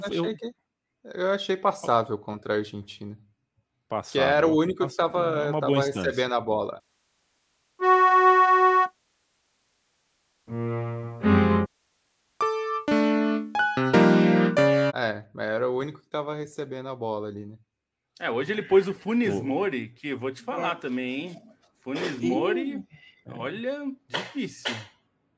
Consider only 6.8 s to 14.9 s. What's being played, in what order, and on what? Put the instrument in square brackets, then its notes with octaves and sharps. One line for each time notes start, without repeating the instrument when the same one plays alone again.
[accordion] F#4
[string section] A#2
F#2 F3 G3 G#3 C4
[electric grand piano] A4 D6
A3 D4
G#5 F#6
C3
F3 G3 A#3 D#4 A#4
C#3 D5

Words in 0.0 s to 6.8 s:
Eu, eu, que... eu, achei passável contra a Argentina. Passável, que era o único que estava recebendo a bola.